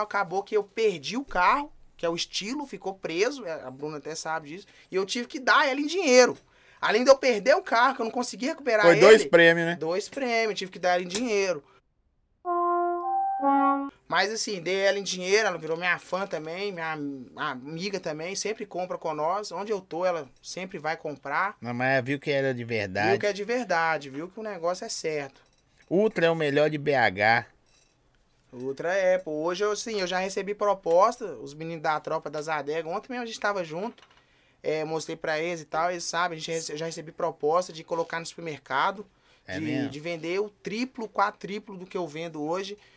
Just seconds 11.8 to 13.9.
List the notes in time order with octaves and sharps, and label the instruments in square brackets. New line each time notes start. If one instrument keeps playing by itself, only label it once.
[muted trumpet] F4
G5
[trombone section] C#4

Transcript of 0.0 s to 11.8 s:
Acabou que eu perdi o carro, que é o estilo, ficou preso. é, A Bruna até sabe disso. E eu tive que dar ela em dinheiro. Além de eu perder o carro, que eu não consegui recuperar Foi ele. dois prêmios, né? Dois prêmios, tive que dar ela em dinheiro.